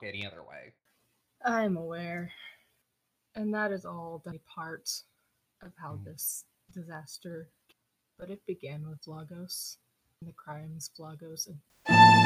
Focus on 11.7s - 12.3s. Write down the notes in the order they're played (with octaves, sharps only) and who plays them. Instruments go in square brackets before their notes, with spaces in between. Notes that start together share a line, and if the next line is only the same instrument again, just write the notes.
[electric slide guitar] A2 F3 A#3 E4 [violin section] A5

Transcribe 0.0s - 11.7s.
any other way. I'm aware. And that is all the part of how Mm. this disaster. But it began with Lagos and the crimes Lagos